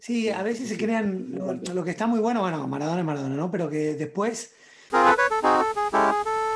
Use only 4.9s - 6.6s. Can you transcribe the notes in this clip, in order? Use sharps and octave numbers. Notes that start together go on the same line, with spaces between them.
C4 F4 G#4 A#4
A4 B4
B4 C#5
A4
C4 D#4 F#4 G#4
A4
G#4
G#3 C#4 E4 G4 A4
G#4
A4